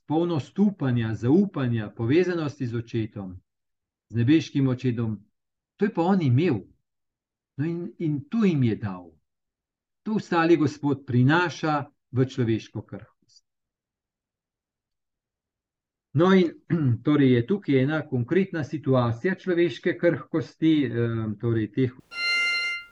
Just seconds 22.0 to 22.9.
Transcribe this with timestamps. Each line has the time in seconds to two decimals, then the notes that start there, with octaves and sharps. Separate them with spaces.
22.15 F6 C7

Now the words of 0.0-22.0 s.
polnost upanja, zaupanja, povezanosti z očetom, z nebeškim očetom, to je pa on imel. No, in, in to jim je dal. To ostali Gospod prinaša v človeško krh. No, in torej je tukaj ena konkretna situacija človeške krhkosti, torej teh